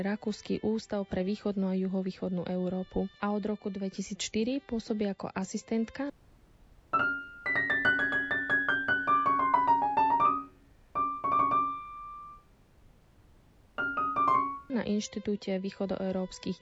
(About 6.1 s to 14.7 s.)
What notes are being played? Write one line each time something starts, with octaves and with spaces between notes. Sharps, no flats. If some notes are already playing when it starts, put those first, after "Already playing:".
E6
F6
B6
A#6
A6
F#6
G#6
G#6
A6
G#6
G6
F#6
D6
C#6
C6
B5
A#5
G#5
A5
A#5
D6
D#6
D6
C#6
D6
C#6
D6
F6
D#6
D6
C6
C#6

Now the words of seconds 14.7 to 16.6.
na Inštitúte východoeurópskych